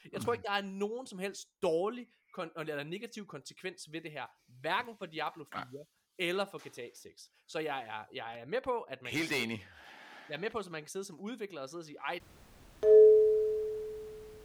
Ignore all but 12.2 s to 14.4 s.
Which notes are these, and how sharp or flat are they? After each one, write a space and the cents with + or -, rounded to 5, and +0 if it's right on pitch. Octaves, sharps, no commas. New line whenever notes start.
A4 -35 D#5 +25